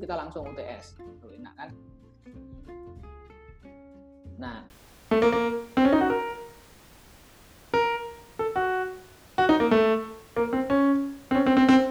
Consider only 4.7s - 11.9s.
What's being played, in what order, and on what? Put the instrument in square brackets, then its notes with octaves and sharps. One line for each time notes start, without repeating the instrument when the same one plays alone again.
[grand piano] A3
A#3
A#3
C4
C#4
D#4
F#4
A#4
A#4
A4
F#4
F#4
D#4
A#3
A3
A#3
C4
C#4
C4
C#4
C4
C4
C4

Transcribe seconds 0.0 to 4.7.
kita langsung UTS. enak kan? Nah,